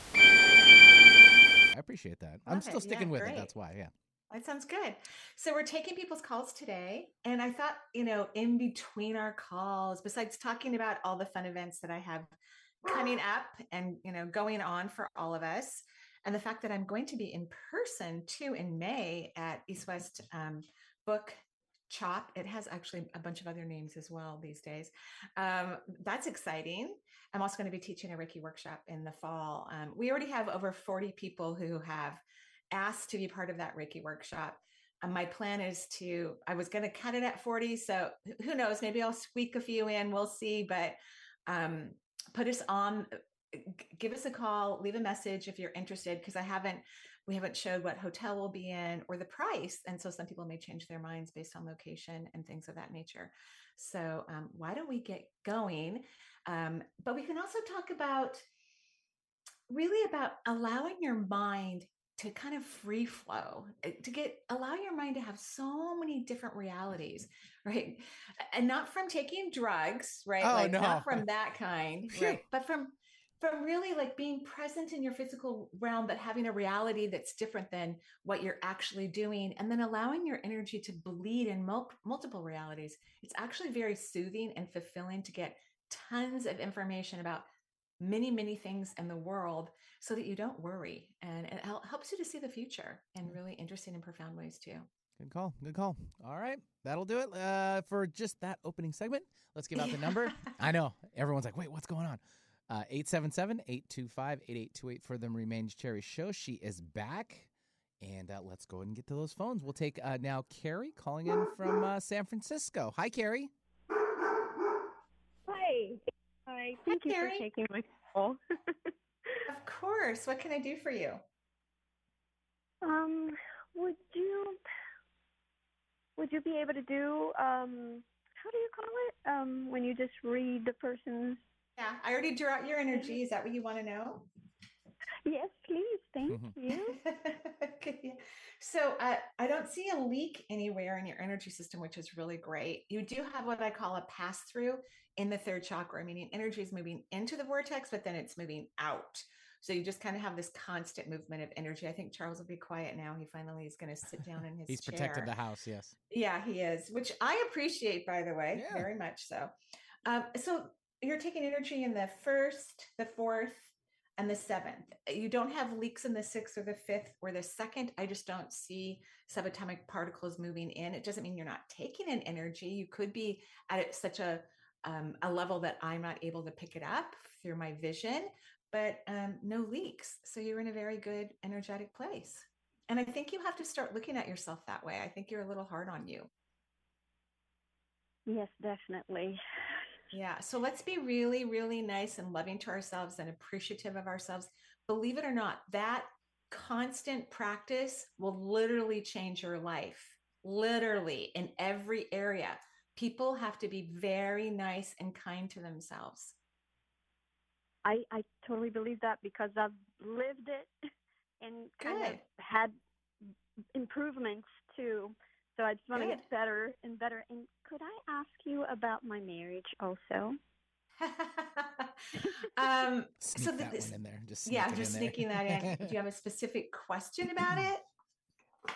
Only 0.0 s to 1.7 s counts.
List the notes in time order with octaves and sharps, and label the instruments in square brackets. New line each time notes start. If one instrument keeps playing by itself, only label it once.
[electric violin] G6 D7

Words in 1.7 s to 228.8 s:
I appreciate that. I'm still it. sticking Yeah, with great. it. That's why. Yeah. That sounds good. So we're taking people's calls today. And I thought, you know, in between our calls, besides talking about all the fun events that I have coming up and, you know, going on for all of us, and the fact that I'm going to be in person too in May at East West um, Book Chop. It has actually a bunch of other names as well these days. Um, that's exciting. I'm also going to be teaching a Reiki workshop in the fall. Um, we already have over 40 people who have asked to be part of that Reiki workshop. And my plan is to, I was going to cut it at 40. So who knows? Maybe I'll squeak a few in. We'll see. But um, put us on, g- give us a call, leave a message if you're interested, because I haven't, we haven't showed what hotel we'll be in or the price. And so some people may change their minds based on location and things of that nature. So um, why don't we get going? Um, but we can also talk about really about allowing your mind to kind of free flow uh, to get allow your mind to have so many different realities right? And not from taking drugs right? Oh, like no. not from that kind right? But from from really like being present in your physical realm but having a reality that's different than what you're actually doing and then allowing your energy to bleed in mul- multiple realities it's actually very soothing and fulfilling to get tons of information about many many things in the world so that you don't worry and it hel- helps you to see the future in really interesting and profound ways too Good call. Good call. All right. That'll do it uh, for just that opening segment. Let's give out the number. I know. Everyone's like, wait, what's going on? Uh, 877 825 8828 for the Marie Manuchehri Show. She is back. And uh, let's go ahead and get to those phones. We'll take uh, now Carrie calling in from uh, San Francisco. Hi, Carrie. Hi. Hi. Thank you Carrie. for taking my call. of course what can i do for you um, would you would you be able to do um how do you call it? Um when you just read the person's yeah i already drew out your energy is that what you want to know Yes, please. Thank Mhm. you. Okay. So uh, I don't see a leak anywhere in your energy system, which is really great. You do have what I call a pass through in the third chakra, meaning energy is moving into the vortex, but then it's moving out. So you just kind of have this constant movement of energy. I think Charles will be quiet now. He finally is going to sit down in his He's chair. protected the house, yes. Yeah, he is, which I appreciate, by the way, Yeah. very much so. Um, so you're taking energy in the first, the fourth, and the seventh. You don't have leaks in the sixth or the fifth or the second. I just don't see subatomic particles moving in. It doesn't mean you're not taking in energy. You could be at such a um, a level that I'm not able to pick it up through my vision, but um, no leaks. So you're in a very good energetic place. And I think you have to start looking at yourself that way. I think you're a little hard on you. Yes, definitely. Yeah. So let's be really, really nice and loving to ourselves and appreciative of ourselves. Believe it or not, that constant practice will literally change your life, literally in every area. People have to be very nice and kind to themselves. I I totally believe that because I've lived it and kind Good. of had improvements too. So I just want to get better and better. And could I ask you about my marriage also? um, Sneak so that this- one in there. Just yeah, sneak it just in there. sneaking that in. Do you have a specific question about it?